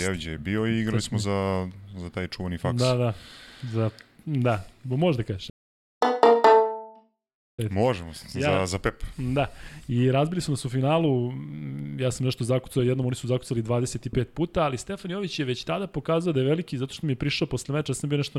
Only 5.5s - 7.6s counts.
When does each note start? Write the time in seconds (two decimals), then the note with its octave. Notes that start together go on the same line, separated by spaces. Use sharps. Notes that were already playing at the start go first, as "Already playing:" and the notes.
6.02 B3
6.23 A#3
6.44 A3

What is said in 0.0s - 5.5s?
Jevđa je bio i igrali smo za, za taj čuvani faks. Da, da, za Da, možda kažeš.